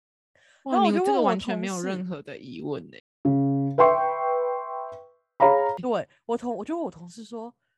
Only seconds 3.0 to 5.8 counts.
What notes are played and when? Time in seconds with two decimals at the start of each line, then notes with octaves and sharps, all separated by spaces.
3.25 C#3
3.78 B4 E5 G5 C6 C#6
5.40 G#4 C#5 F5 A#5 B5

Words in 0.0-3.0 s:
然哇，后我你这个就问我完全没有任何的疑问呢。